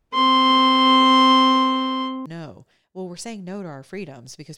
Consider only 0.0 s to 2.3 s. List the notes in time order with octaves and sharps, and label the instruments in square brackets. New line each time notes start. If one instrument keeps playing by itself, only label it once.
[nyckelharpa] C4 C6